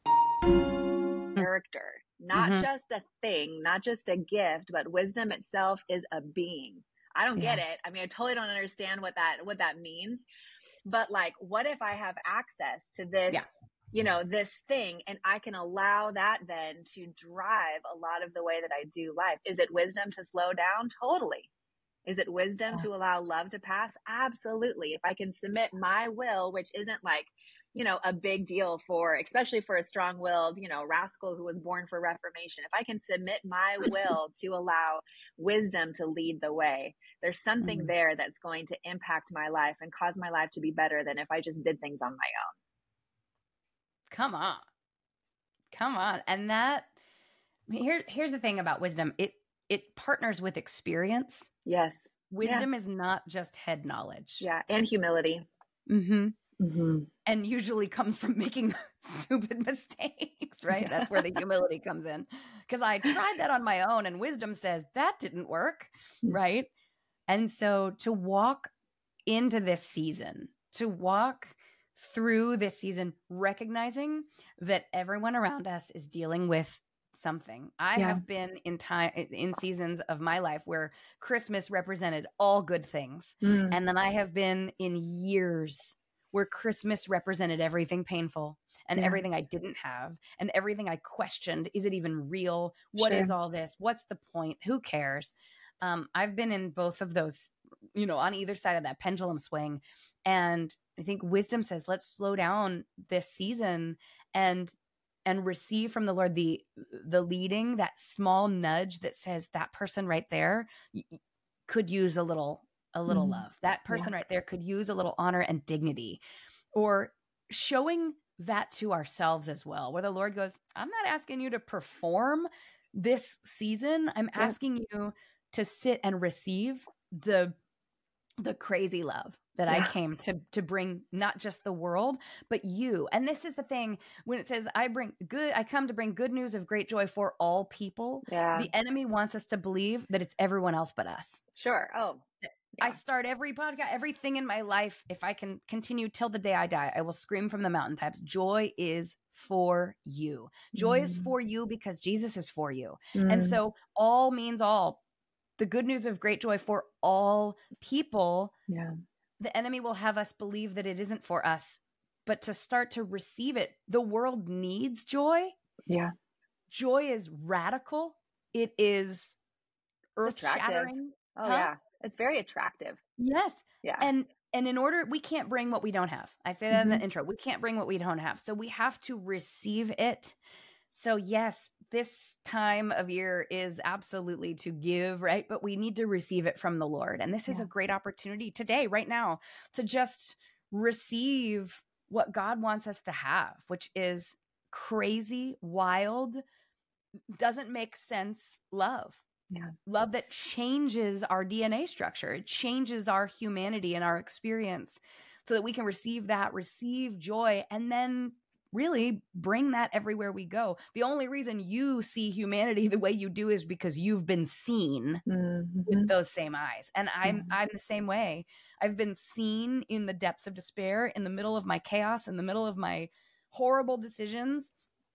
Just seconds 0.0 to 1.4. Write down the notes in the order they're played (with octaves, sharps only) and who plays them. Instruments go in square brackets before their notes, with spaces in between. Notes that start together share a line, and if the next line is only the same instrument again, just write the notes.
[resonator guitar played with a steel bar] A#5
[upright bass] G3 C4 [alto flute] C#4 [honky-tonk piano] F4